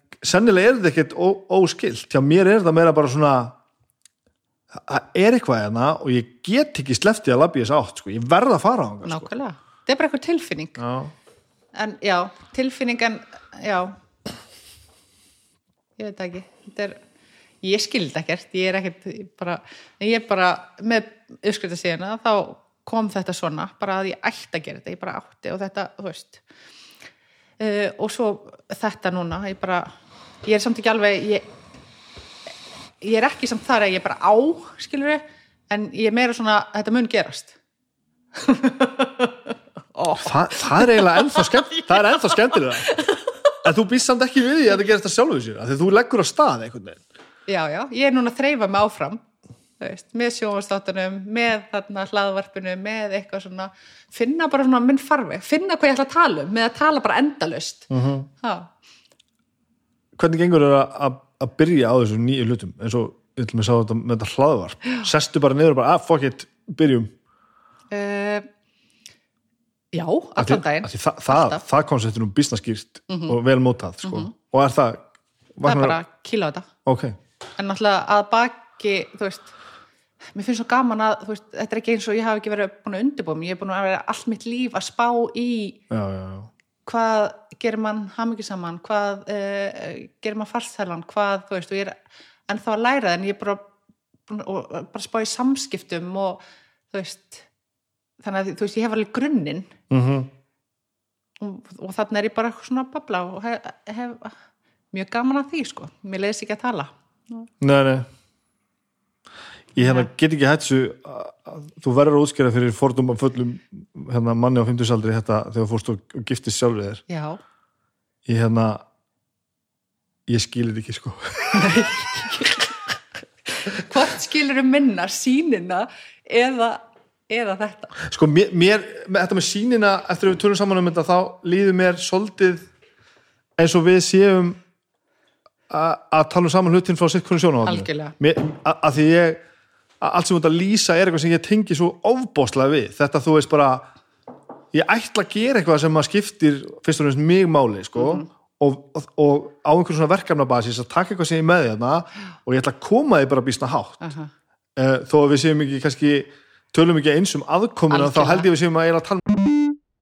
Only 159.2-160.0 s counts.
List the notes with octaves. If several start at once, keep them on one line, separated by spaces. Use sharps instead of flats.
G#3
G3
D4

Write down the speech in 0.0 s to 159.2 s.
sennilega er þetta ekkert óskilt hjá mér er það meira bara svona það er eitthvað hérna og ég get ekki sleftið að labbi þess átt sko. ég verð að fara á hann sko. nákvæmlega þetta er bara eitthvað tilfinning Já. en já, tilfinningan já ég veit ekki. Er, ég skildi ekkert. Ég er ekkert ég bara, ég er bara með uppskriftasíðuna þá kom þetta svona, bara að ég ætti að gera þetta. Ég bara átti og þetta, þú veist. Uh, og svo þetta núna, ég bara ég er samt ekki alveg ég, ég er ekki samt þar að ég bara á skilur en ég er meira svona, þetta mun gerast. Þa, það er eiginlega ennþá skemmt það er ennþá skemmtilega en þú býst samt ekki við því að það gerist að sjálfu sér því þú leggur á stað einhvern veginn. Já, já, ég er núna að þreifa mig áfram veist, með sjónvastáttunum með þarna hlaðvarpinu, með eitthvað svona finna bara svona minn farveg finna hvað ég ætla að tala um, með að tala bara endalust uh Mhm. -huh. hvernig gengur það að, að, byrja á þessu nýju hlutum eins og við ætlum að sá þetta með þetta hlaðvarp? Sestu bara niður og bara, ah, fuck it, byrjum. Uh, Já, allan daginn. það, það, það koncept er nú business og vel mótað sko. og er það það er bara að kýla á þetta. Ok, en náttúrulega að baki, þú veist mér finnst svo gaman að, veist, þetta er ekki eins og ég hafi ekki verið búin að undirbúa mig, ég er búin að vera allt mitt líf að spá í já, já, já. hvað gerir mann hamingisaman, hvað uh, gerir mann farþælan, hvað, þú veist, og ég er ennþá að læra en ég er bara, bara spá í samskiptum og, þú veist, þannig að, þú veist, ég hef alveg grunninn. Mm og, og þannig er ég bara svona að babla og hef, hef mjög gaman að því, sko, mér leiðis ekki að tala. Nei, nei. Ég hérna get ekki hætt svo að þú verður að útskjara fyrir fordóma fullum hérna, manni á 50 aldri þetta þegar fórst og, og giftist sjálfið þér. Já, ég hérna ég skilir ekki sko. Hvort skilur minna sínina eða, eða þetta? sko mér, mér þetta með sýnina eftir að við tölum saman um þetta þá líður mér soldið eins og við séum að tala um saman hlutin frá sitt hvernig Algjörlega. að því ég að allt sem að lýsa er eitthvað sem ég tengi svo ofbóðslega við þetta þú veist bara ég ætla að gera eitthvað sem að skiptir fyrst og fremst mig máli sko Mhm. og, og, og á einhverjum svona verkefnabasis að taka eitthvað sem ég með þarna og ég ætla að koma því bara býsna hátt Aha. uh, þó að við séum ekki kannski tölum ekki eins um aðkomuna þá held ég við séum að ég er að tala